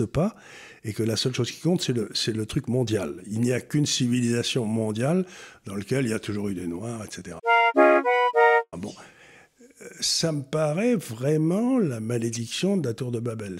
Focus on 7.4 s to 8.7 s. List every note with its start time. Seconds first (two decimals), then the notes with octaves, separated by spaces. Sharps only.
7.45 A#4 F5 A#5
7.75 C#4 F4 G#4 D#5
8.04 B4 F#5 B5
8.33 A#4 D#5 F#5 A#5